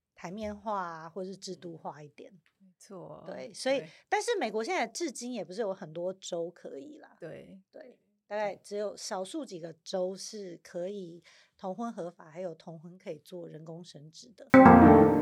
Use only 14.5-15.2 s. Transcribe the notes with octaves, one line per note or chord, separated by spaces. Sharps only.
C4
F2 A#3
D#3 A3 D4 A4